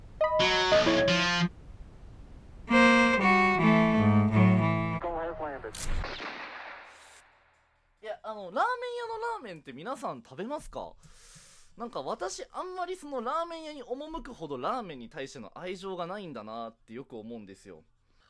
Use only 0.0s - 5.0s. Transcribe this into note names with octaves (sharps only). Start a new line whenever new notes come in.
D#5 B5
F#3
B1 D#5
E4 C#5 G#6
F3
A#3 C5
G3 F#4
E3 A3
G#2
A2 F#3
E3